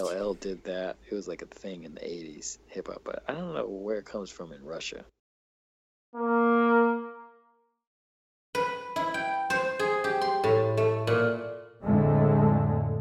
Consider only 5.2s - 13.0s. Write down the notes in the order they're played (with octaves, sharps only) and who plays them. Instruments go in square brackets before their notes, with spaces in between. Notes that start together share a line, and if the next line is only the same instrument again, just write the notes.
[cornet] A#3
[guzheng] B4
E4
G5
C5
G#4
G4
C6
A2
A3
A#2
[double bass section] F2 A2 D3 G#3 A3